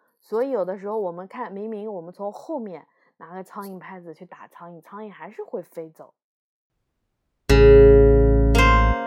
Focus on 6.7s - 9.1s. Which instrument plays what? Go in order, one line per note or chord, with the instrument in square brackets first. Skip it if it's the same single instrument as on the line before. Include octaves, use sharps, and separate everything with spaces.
[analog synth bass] A1 [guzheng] C#3
[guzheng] A#3 C5